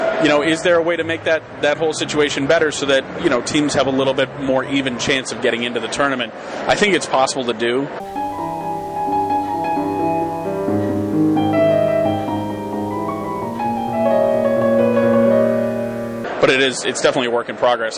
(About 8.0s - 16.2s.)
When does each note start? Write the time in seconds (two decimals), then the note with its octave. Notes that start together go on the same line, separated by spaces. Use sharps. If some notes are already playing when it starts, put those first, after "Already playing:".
Already playing: G3 G5
8.15 G2 G#5
8.32 B5
8.38 E3 A#5
8.61 G3 G#5
8.84 E3
8.96 G#5
9.07 G2
9.12 G#5
9.30 G2 G#5
9.48 A#5
9.53 E3
9.64 G#5
9.76 G2
9.99 E3
10.22 E3
10.45 G3
10.68 G#2
10.90 G#2
11.13 D#3
11.36 G#2 G5
11.53 E5
11.58 D#3
11.71 D#5
11.82 G3
11.88 E5
12.05 G#2 G5
12.28 G#2 A#5
12.50 G3 A#5
12.73 G#2 A#5
12.91 B5
12.96 E3
13.08 C#6
13.19 G3
13.24 B5
13.41 A#2 A#5
13.59 A#2 G#5
13.77 G5
13.87 A#2
13.93 E5
14.05 C#5
14.11 G3 D#5
14.27 D#5
14.34 A#2
14.45 C#5
14.56 A#2
14.61 C#5
14.79 A#2 B4
14.96 C#5
15.03 A#2
15.13 C#5
15.25 G3
15.31 D#5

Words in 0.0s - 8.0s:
You know, is there a way to make that that whole situation better so that you know teams have a little bit more even chance of getting into the tournament? I think it's possible to do,